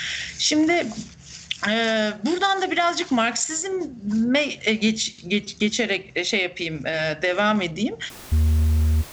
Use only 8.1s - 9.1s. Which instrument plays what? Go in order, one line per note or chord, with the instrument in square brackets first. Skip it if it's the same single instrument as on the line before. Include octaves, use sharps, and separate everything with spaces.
[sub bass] D#2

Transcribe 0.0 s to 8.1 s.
Şimdi ee, buradan da birazcık Marksizme geç, geç, geçerek e, şey yapayım, e, devam edeyim.